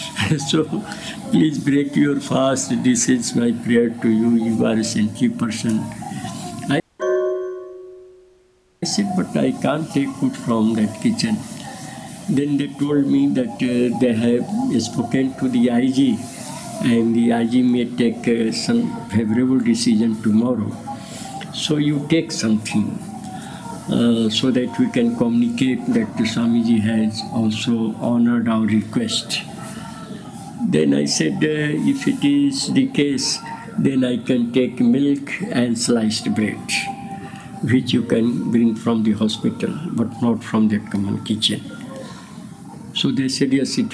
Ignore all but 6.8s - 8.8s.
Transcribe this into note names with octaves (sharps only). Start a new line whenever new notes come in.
F4 F#4 C5 C#5 D#5 C#6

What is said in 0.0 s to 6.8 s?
so please break your fast. This is my prayer to you. You are a saintly person. I